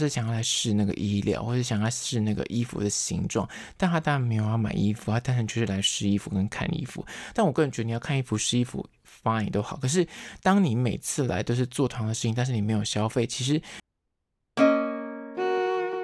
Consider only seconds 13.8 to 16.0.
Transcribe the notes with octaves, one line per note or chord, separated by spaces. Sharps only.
A#3 C#4 D#5
F#4 A#4